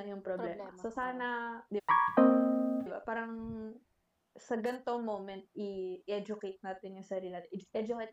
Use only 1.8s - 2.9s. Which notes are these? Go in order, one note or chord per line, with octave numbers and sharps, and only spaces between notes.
A#5 B5 C#6 D6 G#6
A#3 C4 D#5 G5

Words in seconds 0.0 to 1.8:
yung problema. Problema, So sana, 'di